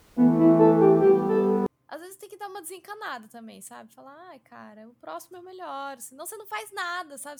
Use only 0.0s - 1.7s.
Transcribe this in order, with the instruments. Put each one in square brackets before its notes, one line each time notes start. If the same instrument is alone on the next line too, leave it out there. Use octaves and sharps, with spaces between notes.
[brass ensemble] E3 A3 [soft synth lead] B3
[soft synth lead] E4
A4
G4
[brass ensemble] G3 B3 [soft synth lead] G4
[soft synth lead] A4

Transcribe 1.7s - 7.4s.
Às vezes tem que dar uma desencanada também, sabe? Falar, ai, cara, o próximo é o melhor. Senão você não faz nada, sabe?